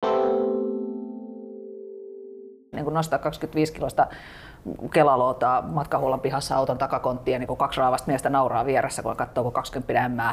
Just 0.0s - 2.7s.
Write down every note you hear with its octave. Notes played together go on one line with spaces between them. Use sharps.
A3 B3 C4 G4 A4